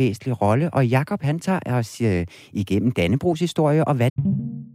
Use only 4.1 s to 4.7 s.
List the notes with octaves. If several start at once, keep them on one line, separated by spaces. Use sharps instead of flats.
C#3
G3
C#3
A#3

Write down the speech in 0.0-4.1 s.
væsentlig rolle, og Jakob han tager os øh, igennem Dannebrogs historie, og hvad